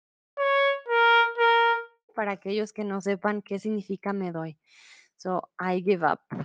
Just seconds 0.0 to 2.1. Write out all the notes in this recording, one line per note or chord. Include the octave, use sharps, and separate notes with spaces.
C#5
A#4
A#4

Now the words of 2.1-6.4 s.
Para aquellos que no sepan qué significa me doy. So, I give up.